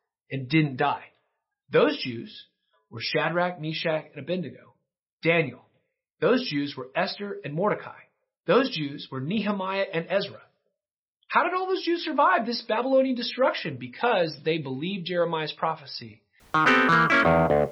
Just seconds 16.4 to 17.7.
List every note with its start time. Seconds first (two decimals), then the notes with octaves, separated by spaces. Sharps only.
16.54 D#3
16.66 B3 C4 G4 A4
16.89 E3 A#3
17.10 A#3 C#4 E4
17.25 E2 D#3
17.50 D2